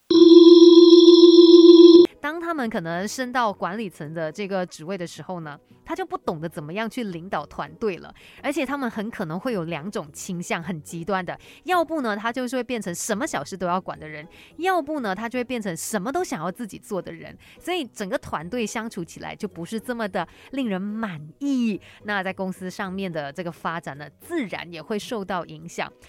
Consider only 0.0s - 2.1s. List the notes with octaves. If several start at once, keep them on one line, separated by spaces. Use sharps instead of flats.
E4 F4